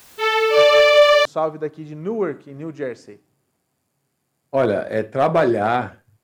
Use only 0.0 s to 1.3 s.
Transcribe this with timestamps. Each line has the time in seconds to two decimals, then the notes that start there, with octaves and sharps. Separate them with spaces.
0.17 A4
0.49 D5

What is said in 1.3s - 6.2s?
salve daqui de Newark, em New Jersey. Olha, é trabalhar